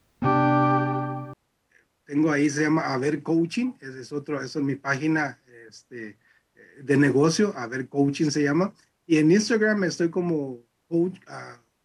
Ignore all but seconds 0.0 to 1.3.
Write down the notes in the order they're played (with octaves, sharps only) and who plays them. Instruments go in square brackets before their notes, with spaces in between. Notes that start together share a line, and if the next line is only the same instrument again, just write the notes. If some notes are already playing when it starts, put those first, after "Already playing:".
[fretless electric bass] C3 B3 [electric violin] D4 G4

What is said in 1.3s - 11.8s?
tengo ahí, se llama A ver Coaching. Es otro, eso es mi página este, de negocio. A ver Coaching se llama. Y en Instagram estoy como coach, ah,